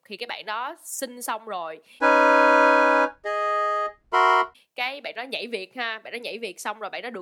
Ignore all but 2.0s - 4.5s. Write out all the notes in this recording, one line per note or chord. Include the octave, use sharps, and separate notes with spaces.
C#4 D#4 B4 G#5
G#4 D#5
F#4 A#4 E5 B5 C6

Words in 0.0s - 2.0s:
thì cái bạn đó xin xong rồi